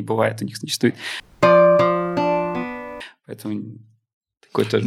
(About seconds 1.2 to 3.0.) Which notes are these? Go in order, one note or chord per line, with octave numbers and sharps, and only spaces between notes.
F3 D5
F3
D4
B3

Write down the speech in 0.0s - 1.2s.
бывает, у них не существует.